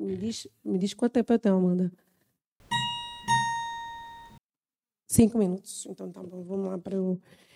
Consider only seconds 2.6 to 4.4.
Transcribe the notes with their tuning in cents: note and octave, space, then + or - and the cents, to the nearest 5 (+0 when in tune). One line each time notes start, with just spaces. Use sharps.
A#5 +30
A#5 -10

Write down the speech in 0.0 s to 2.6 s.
Me diz, me diz quanto tempo eu tenho, Amanda?